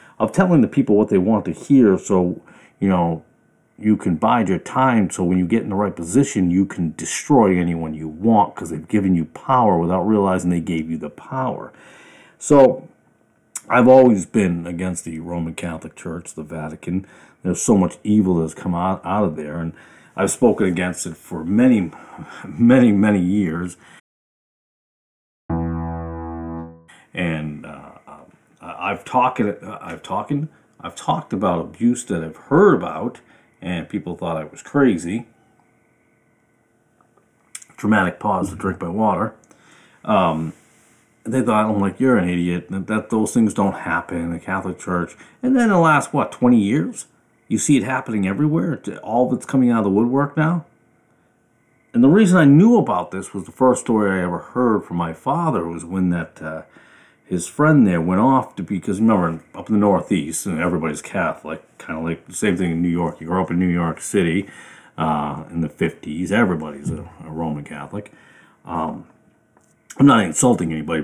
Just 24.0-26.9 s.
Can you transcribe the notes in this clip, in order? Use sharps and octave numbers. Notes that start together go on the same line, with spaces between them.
E2